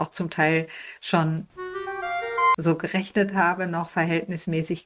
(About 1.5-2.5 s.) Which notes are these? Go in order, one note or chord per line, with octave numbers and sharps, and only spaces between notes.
F#4
G4
G5
F5
A#4
C6